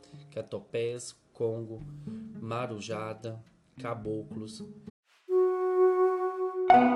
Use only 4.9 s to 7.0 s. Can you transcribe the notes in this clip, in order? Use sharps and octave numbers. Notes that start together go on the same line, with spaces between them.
F#4
B3 F#5